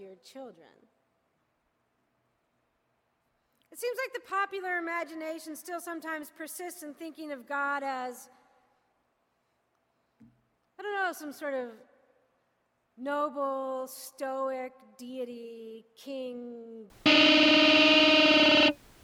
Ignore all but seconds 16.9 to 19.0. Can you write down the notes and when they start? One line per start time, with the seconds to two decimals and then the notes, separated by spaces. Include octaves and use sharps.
17.06 D4 D#4